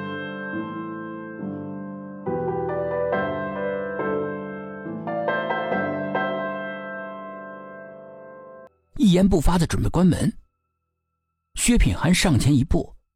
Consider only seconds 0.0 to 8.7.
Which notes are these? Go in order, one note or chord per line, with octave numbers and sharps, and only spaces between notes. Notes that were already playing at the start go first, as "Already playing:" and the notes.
Already playing: G2 D3 A4 C5
A2 E3
G2 D3
E2 B2 G4 B4
G4 B4
B4 D5
B4 D5
G2 D3 C5 E5
B4 D5
G2 D3 A4 C5
A2 E3
D5 F5
C5 E5
C5 E5
G2 D3 C5 E5
C5 E5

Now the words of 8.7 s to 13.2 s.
一言不发的准备关门。薛品涵上前一步，